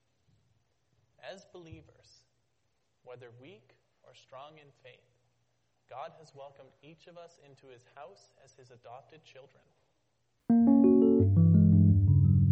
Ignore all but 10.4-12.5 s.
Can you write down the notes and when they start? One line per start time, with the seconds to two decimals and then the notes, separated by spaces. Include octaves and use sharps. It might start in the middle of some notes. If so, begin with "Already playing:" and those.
10.50 A#3
10.67 C#4
10.84 F#4
11.02 A4
11.20 G2
11.37 E3
11.54 G#3
11.72 G2
11.90 E2
12.08 C#3
12.25 F#3